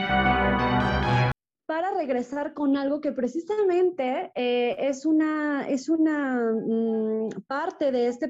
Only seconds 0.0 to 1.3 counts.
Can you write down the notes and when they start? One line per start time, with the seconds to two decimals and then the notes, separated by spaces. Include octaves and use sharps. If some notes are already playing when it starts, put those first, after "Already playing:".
Already playing: G3 F#5
0.09 C2
0.25 B3
0.42 B2
0.59 G3 F#5
0.75 C#2 G5
0.92 C#2
1.03 G#5
1.08 B2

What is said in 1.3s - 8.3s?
para regresar con algo que precisamente eh, es una, es una mm, parte de este